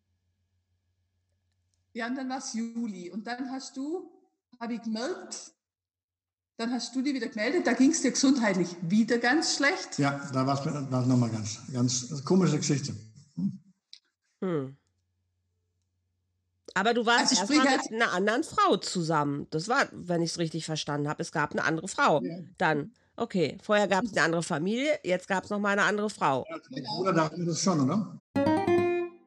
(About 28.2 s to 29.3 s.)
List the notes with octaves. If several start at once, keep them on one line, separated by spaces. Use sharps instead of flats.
C#4
D#4
G4
F4
F4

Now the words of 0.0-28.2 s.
Ja, und dann war es Juli. Und dann hast du, habe ich gemerkt, dann hast du dich wieder gemeldet, da ging es dir gesundheitlich wieder ganz schlecht. Ja, da war es nochmal ganz, ganz komische Geschichte. Hm. Aber du warst Also erstmal halt- mit einer anderen Frau zusammen. Das war, wenn ich es richtig verstanden habe. Es gab eine andere Frau. Ja. Dann. Okay. Vorher gab es eine andere Familie, jetzt gab es noch mal eine andere Frau. Der Bruder dachte mir das schon, oder?